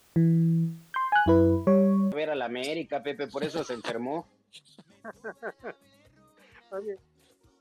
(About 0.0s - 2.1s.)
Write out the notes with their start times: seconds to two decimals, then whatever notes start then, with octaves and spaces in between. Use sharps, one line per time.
0.16 E3
0.94 C6 G6
1.12 G#5 F#6
1.26 F#2 E4 B4
1.67 G3 C#5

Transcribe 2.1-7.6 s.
ver a la América, Pepe? Por eso se enfermó. Oye,